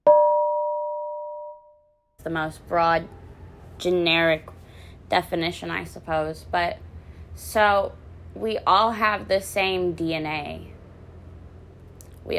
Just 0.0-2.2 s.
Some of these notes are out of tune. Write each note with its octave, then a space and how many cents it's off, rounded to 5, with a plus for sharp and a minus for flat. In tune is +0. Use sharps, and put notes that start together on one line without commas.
D5 +25 A#5 +40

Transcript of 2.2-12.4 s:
the most broad, generic definition, I suppose. But so we all have the same DNA. We